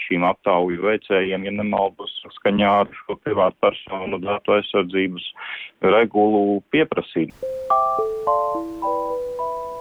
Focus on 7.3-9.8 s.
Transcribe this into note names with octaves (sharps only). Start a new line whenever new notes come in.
C5
E5 G5 D6
A4
D5 F5 A5 C6
E4
B4 D5 G5 B5
B4
E5 B5